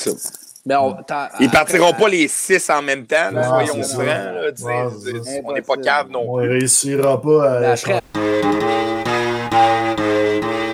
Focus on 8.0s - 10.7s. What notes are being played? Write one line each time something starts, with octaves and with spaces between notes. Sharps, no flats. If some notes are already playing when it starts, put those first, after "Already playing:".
G#2
G2
G#2
A2
A#2
A2
G#2
A2